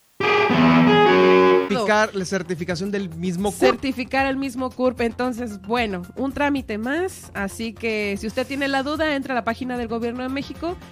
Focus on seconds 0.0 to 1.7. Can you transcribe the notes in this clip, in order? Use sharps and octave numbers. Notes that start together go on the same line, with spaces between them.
G4 G#4
E3 B3
G#4
C#4 F#4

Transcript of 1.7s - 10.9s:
Certificar la certificación del mismo CURP. Certificar el mismo CURP. Entonces, bueno, un trámite más. Así que si usted tiene la duda, entra a la página del Gobierno de México